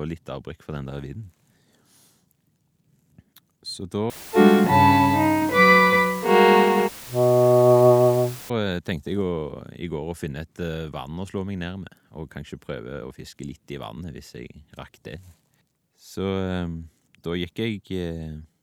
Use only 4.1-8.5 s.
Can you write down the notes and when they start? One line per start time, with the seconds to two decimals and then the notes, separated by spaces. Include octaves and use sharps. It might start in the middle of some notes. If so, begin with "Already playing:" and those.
4.33 G3 G#3 D4 F4 F#4 A4
4.67 G2 C#3 C#4 A5 B5
5.16 D#4
5.52 F#3 B4 B5 D6
6.25 G3 G#3 A#3 F#4
7.09 B2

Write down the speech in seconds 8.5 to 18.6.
eh, tenkte jeg å, i går å finne et eh, vann å slå meg ned med, og kanskje prøve å fiske litt i vannet hvis jeg rakk det. Så da gikk jeg